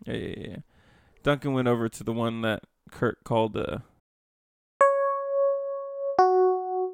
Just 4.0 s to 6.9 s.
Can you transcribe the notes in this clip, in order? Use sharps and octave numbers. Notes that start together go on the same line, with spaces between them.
C#5
F#4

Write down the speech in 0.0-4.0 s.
Yeah, yeah, yeah. Duncan went over to the one that Kurt called a